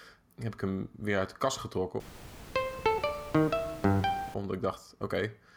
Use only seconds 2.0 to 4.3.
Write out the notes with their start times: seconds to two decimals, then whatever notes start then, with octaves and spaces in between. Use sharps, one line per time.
2.56 C5
2.86 A4
3.04 D5
3.35 D#3
3.52 E5
3.84 G2
4.04 G5